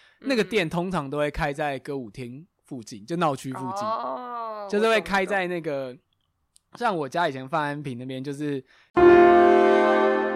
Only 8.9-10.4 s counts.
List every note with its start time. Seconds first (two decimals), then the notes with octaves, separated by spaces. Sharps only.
8.96 A3 C4 D#4 F4 G4